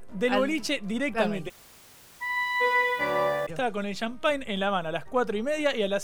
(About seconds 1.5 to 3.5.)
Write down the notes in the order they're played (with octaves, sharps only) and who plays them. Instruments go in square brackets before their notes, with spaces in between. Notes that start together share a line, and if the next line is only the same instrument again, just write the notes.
[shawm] B5
[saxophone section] B4
D2 F#3 D5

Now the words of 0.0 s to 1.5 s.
Del al- boliche directamente.